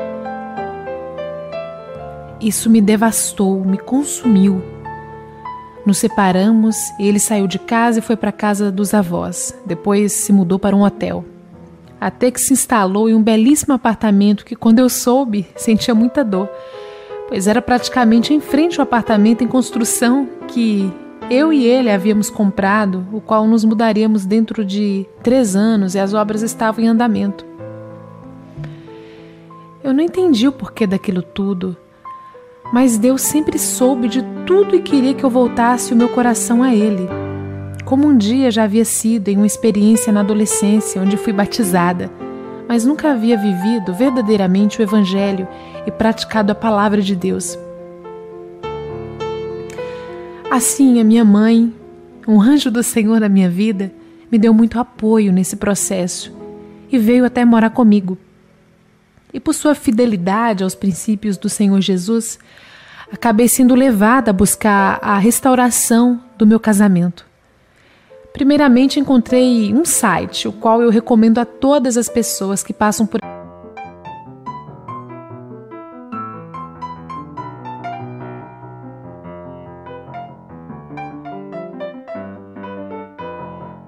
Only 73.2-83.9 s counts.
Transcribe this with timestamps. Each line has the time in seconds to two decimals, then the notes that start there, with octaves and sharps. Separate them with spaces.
73.22 F2 G5
73.43 F2
73.63 A3
73.77 G5
73.84 F2
74.05 E1 A5
74.26 C3
74.46 D2 B5
74.67 E1
74.88 B2 C6
75.09 E4
75.30 B2
75.50 A3
75.71 E4
75.92 B3
76.12 A2 E6
76.33 E3
76.54 E2 C6
76.75 E2
76.82 B5
76.96 E2
77.10 C6
77.16 D3
77.37 B1 B5
77.58 B3
77.65 A5
77.79 B1 F5
77.93 G5
77.99 B2
78.20 B1
78.41 B1
78.62 B1
78.83 C4
79.03 F2
79.24 F2
79.45 C3
79.65 F2
79.86 C3 B4
80.07 F1
80.14 F5
80.28 F1
80.49 E2
80.69 D2
80.90 D3
80.97 G5
81.11 D3
81.25 F5
81.32 G3
81.52 F3 E5
81.73 C4
81.80 D5
81.94 C4
82.08 E5
82.15 G2
82.36 G2
82.56 G2
82.63 B4
82.77 D4
82.91 A4
82.98 D4
83.18 F2 B4
83.39 F1
83.60 F1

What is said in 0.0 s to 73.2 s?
Isso me devastou, me consumiu. Nos separamos e ele saiu de casa e foi para a casa dos avós. Depois se mudou para um hotel até que se instalou em um belíssimo apartamento que, quando eu soube, sentia muita dor, pois era praticamente em frente ao apartamento em construção que eu e ele havíamos comprado, o qual nos mudaríamos dentro de três anos e as obras estavam em andamento. Eu não entendi o porquê daquilo tudo, mas Deus sempre soube de tudo e queria que eu voltasse o meu coração a Ele como um dia já havia sido em uma experiência na adolescência onde fui batizada, mas nunca havia vivido verdadeiramente o Evangelho e praticado a palavra de Deus. Assim, a minha mãe, um anjo do Senhor na minha vida, me deu muito apoio nesse processo e veio até morar comigo. E por sua fidelidade aos princípios do Senhor Jesus, acabei sendo levada a buscar a restauração do meu casamento. Primeiramente, encontrei um site, o qual eu recomendo a todas as pessoas que passam por